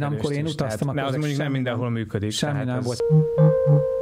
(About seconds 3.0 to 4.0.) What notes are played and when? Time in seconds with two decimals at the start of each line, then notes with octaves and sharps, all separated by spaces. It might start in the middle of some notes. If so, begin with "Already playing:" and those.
Already playing: A#4
3.10 D#3
3.37 D#3 C5
3.66 D3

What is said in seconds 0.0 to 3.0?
én amikor én utaztam, akkor az mondjuk nem mindenhol működik. Semmi nem volt.